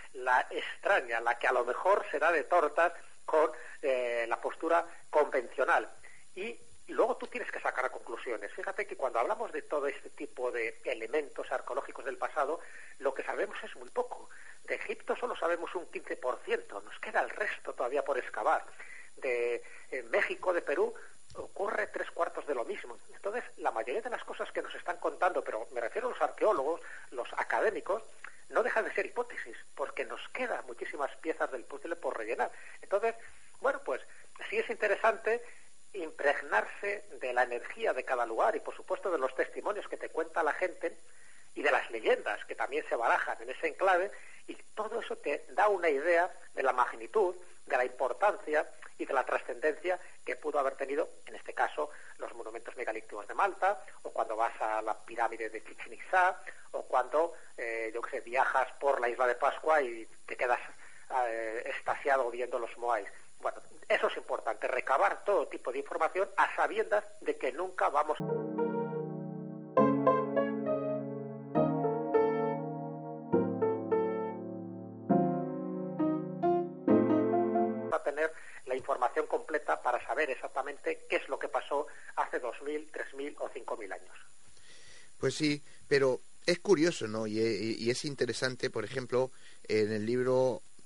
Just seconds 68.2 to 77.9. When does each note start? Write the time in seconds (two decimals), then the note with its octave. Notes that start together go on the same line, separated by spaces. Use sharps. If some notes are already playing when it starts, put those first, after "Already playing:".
Already playing: D#3 F#3 A3
68.29 A#4
68.58 A#4
69.77 C#3 A3 C#4 C5
70.07 C5
70.36 C#5
70.66 D#5
71.55 D#3 A#3 C#4 D#5
71.84 A4
72.14 A4
73.32 A2 F#3 C4 A#4
73.62 A4
73.91 A4
75.10 D#3 F#3 C4 F4
75.99 D#4
76.43 F4
76.88 A#2 A3 C4 D#4
77.09 D#4
77.32 F4
77.55 F4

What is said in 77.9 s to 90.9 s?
a tener la información completa para saber exactamente qué es lo que pasó hace 2.000, 3.000 o 5.000 años. Pues sí, pero es curioso, ¿no? Y, es interesante, por ejemplo, en el libro